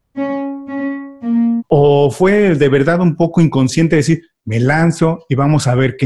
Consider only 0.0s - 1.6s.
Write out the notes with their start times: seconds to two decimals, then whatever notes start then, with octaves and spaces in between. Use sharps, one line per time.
0.16 C#4
0.69 C#4
1.22 A#3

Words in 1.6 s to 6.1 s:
¿O fue de verdad un poco inconsciente decir, me lanzo y vamos a ver qué